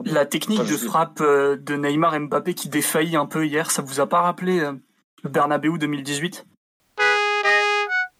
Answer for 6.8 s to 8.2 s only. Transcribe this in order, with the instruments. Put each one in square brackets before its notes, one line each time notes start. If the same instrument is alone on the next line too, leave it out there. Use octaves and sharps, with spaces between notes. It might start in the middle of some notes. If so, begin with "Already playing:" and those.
[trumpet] G#4 [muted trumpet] B4
[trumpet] G#4 [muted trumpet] D#5
[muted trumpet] F#5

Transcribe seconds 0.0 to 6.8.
La technique Enfin, de frappe euh, de Neymar et Mbappé qui défaillit un peu hier, ça vous a pas rappelé euh, le Bernabeu 2018